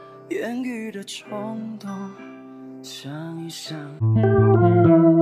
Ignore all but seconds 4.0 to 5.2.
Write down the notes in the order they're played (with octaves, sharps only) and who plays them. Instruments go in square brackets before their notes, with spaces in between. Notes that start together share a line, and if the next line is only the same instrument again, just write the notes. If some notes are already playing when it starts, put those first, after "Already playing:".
Already playing: [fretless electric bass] A2
A3
[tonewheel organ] G4
[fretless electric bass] A2
[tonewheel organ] F4
[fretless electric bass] F3
[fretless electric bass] E3 [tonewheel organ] E4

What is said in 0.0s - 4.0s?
言语的冲动。想一想，